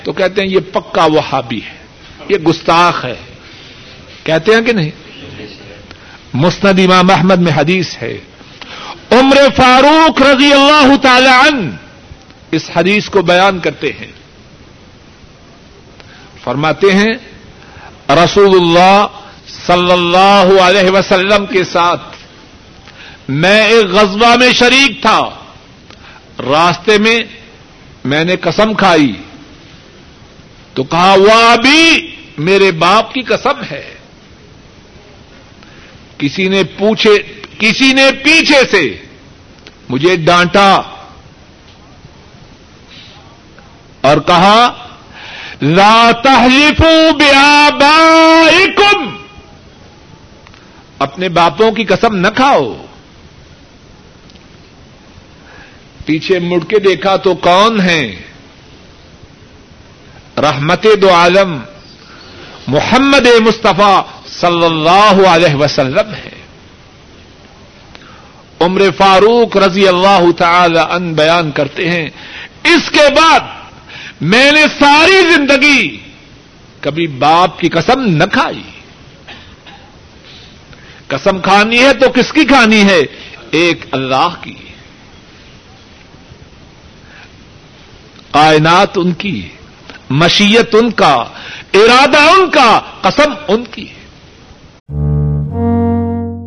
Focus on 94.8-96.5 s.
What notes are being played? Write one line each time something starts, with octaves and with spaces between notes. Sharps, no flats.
D2
F#2 A#3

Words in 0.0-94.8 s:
تو کہتے ہیں، یہ پکا وہ ہابی ہے۔ یہ گستاخ ہے۔ کہتے ہیں کہ نہیں؟ مسند امام احمد میں حدیث ہے۔ عمر فاروق رضی اللہ تعالی عنہ اس حدیث کو بیان کرتے ہیں۔ فرماتے ہیں رسول اللہ صلی اللہ علیہ وسلم کے ساتھ میں ایک غزبہ میں شریک تھا۔ راستے میں میں نے قسم کھائی۔ تو کہا وہ ابھی میرے باپ کی قسم ہے۔ کسی نے پوچھے، کسی نے پیچھے سے مجھے ڈانٹا اور کہا، لا تحلفوا بآبائکم۔ اپنے باپوں کی قسم نہ کھاؤ۔ پیچھے مڑ کے دیکھا تو کون ہے رحمت دو عالم۔ محمد مصطفیٰ صلی اللہ علیہ وسلم ہے۔ عمر فاروق رضی اللہ تعالی ان بیان کرتے ہیں، اس کے بعد میں نے ساری زندگی کبھی باپ کی قسم نہ کھائی۔ قسم کھانی ہے تو کس کی کھانی ہے؟ ایک اللہ کی۔ کائنات ان کی۔ مشیت ان کا، ارادہ ان کا، قسم ان کی۔